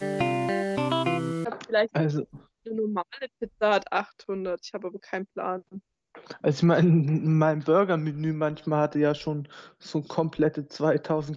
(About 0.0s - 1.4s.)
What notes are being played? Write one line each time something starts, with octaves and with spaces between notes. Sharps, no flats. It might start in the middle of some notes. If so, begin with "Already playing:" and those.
Already playing: D3 G3
C3 F4
G3
C3 D4
E4
E3 F4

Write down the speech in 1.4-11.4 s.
habe vielleicht Also, eine normale Pizza hat 800. Ich habe aber keinen Plan. also ich mein, mein Burger-Menü manchmal hatte ja schon so komplette 2000